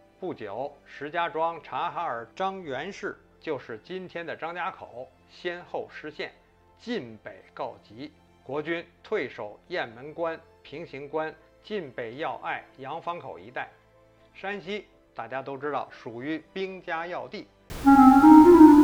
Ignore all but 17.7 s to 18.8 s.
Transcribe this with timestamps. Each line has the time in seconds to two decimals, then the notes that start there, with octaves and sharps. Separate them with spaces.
17.86 C#4
17.97 C4
18.10 C#4
18.22 D#4
18.45 F4
18.52 E4
18.59 D#4
18.67 D4